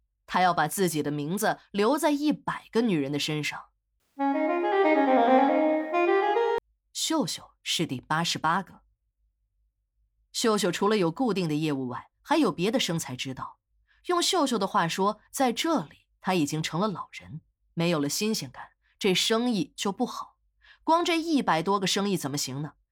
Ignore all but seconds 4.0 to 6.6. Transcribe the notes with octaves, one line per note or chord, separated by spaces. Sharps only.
C#4
D#4
F4
G#4
G4
D#4
C#4
C4
A#3
C4
C#4
D#4
F4
G4
G#4
A#4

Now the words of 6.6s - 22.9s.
秀秀是第八十八个。秀秀除了有固定的业务外，还有别的生财之道。用秀秀的话说，在这里他已经成了老人，没有了新鲜感，这生意就不好。光这一百多个生意怎么行呢？